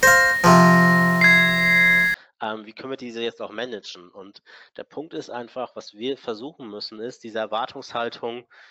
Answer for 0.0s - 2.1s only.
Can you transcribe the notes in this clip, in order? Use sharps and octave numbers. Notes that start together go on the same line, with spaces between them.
C5 F5 A#6
C3 F3
G#6 C7